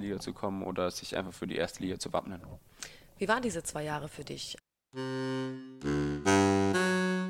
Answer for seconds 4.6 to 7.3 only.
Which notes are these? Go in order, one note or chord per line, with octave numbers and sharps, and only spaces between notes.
C3
D2
G2
F#3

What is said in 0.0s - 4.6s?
Liga zu kommen oder sich einfach für die erste Liga zu wappnen. Wie waren diese zwei Jahre für dich?